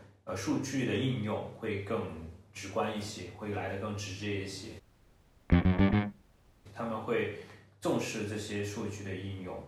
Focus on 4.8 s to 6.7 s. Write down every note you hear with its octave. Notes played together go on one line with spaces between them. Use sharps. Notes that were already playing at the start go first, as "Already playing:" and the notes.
F2
F#2
G2
G#2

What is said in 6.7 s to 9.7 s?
他们会重视这些数据的应用。